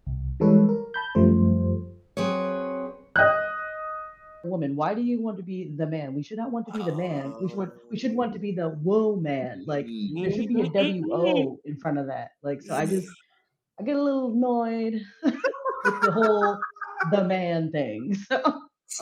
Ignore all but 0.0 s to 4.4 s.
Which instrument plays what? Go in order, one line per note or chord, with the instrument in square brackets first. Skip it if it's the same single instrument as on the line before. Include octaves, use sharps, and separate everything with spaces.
[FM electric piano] C2
E3 G3 G#3 A4 B4 C#5
A#4
A5 B5 G6
F#2 F3 G3 A3 C5
[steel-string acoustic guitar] F#3 C4 G#4 B4 C#5
[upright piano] D#5 F#6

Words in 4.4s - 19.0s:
woman. Why do you want to be the man? We should not want to be the man. We should want, we should want to be the whoa man. Like there should be a W O in front of that. Like so I just I get a little annoyed with the whole the man thing. So